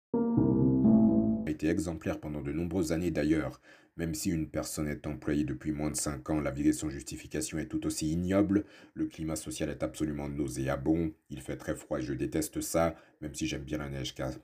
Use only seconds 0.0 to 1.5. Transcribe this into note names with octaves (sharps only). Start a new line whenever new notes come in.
A#3
C2
C3
A1
A1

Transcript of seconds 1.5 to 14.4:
été exemplaires pendant de nombreuses années d'ailleurs. Même si une personne est employée depuis moins de 5 ans, la virer sans justification est tout aussi ignoble. Le climat social est absolument nauséabond. Il fait très froid et je déteste ça, même si j'aime bien la neige car,